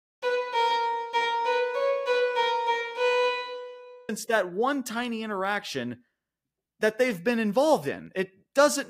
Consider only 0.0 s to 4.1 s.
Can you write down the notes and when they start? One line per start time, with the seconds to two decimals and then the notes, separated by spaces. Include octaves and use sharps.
0.23 B4
0.54 A#4
1.14 A#4
1.45 B4
1.75 C#5
2.06 B4
2.36 A#4
2.67 A#4
2.97 B4